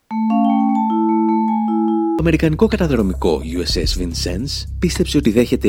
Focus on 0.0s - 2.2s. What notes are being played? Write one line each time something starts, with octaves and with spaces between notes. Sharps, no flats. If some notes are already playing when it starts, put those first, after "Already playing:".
A3
C#4 F5
A3 G5
G5
A3
A5
E4
A3
A3
A3 G#5
E4
E4